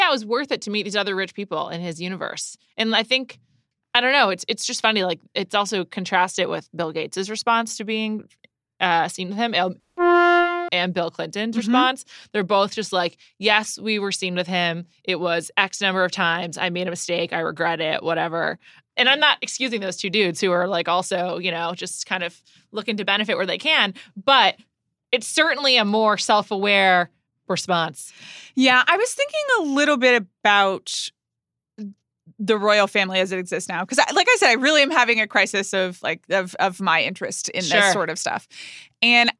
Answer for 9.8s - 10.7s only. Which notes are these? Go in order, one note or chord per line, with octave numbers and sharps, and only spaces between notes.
F4